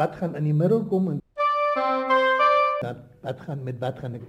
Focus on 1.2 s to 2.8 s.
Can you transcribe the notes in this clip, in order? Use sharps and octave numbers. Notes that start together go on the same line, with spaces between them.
D5
C4
C5
D5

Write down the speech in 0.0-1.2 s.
wat gaan in die middel kom en